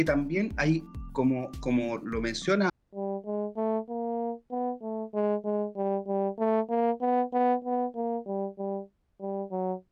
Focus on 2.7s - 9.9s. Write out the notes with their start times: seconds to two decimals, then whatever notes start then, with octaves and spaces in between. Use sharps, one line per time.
2.95 G3
3.25 G#3
3.57 A3
3.89 A#3
4.51 B3
4.82 A3
5.14 G#3
5.45 G#3
5.76 G3
6.07 G3
6.39 A3
6.69 A#3
7.01 B3
7.33 B3
7.64 B3
7.96 A#3
8.26 G3
8.58 G3
9.21 G3
9.52 F#3